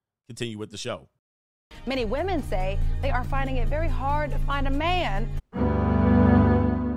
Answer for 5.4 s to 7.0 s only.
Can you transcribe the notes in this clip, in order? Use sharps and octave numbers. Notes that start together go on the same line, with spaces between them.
D2 G2 B3